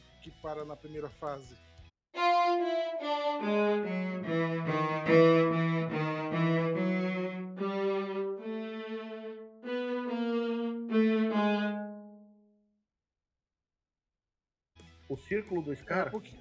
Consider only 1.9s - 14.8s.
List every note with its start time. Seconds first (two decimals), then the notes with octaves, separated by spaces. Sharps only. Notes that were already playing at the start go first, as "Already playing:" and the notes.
2.16 F4
2.59 E4
3.00 D4
3.42 G#3
3.84 F#3
4.25 E3
4.67 D#3
5.08 E3
5.50 E3
5.91 D#3
6.33 E3
6.74 F#3
7.57 G3
8.41 A3
9.66 B3
10.07 A#3
10.90 A3
11.32 G#3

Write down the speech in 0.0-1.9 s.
que para na primeira fase.